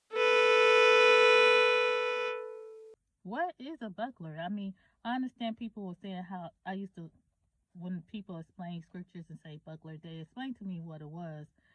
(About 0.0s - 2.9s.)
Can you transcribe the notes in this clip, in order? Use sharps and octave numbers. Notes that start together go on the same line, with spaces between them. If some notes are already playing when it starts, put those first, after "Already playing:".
A4 B4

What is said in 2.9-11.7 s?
what is a buckler? I mean, I understand people were saying how I used to, when people explain scriptures and say buckler, they explained to me what it was.